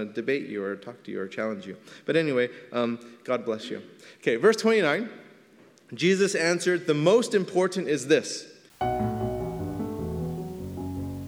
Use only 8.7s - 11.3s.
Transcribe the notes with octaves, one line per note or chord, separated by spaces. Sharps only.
B1 F#5
A2
B1
A1
G2
A3
E1
E2
F#3
F#1
F#2
F#1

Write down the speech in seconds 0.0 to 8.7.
to debate you or talk to you or challenge you. But anyway, um, God bless you. Okay, verse 29. Jesus answered, "The most important is this: